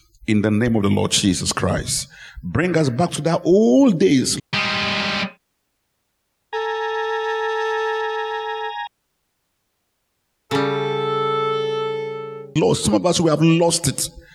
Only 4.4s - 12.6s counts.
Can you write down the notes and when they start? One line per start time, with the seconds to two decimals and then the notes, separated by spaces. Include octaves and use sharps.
4.54 G3 G#3
6.53 A4 G#5 A#5
10.51 C#3 G3 A4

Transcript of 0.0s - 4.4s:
in the name of the Lord Jesus Christ. Bring us back to that old days.